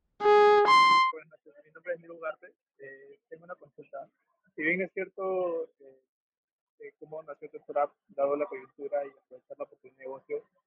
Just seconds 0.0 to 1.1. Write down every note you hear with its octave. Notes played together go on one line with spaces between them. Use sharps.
G#4
C6